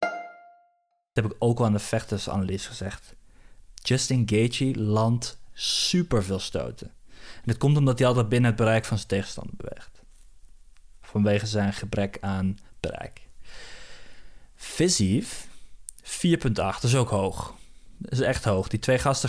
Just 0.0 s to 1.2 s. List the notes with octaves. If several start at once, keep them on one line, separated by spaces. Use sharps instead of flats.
F5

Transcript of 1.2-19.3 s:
heb ik ook al aan de vechtersanalyse gezegd. Justin Gaethje landt superveel stoten. En dat komt omdat hij altijd binnen het bereik van zijn tegenstander beweegt. Vanwege zijn gebrek aan bereik. Visief 4,8. Dat is ook hoog. Dat is echt hoog. Die twee gasten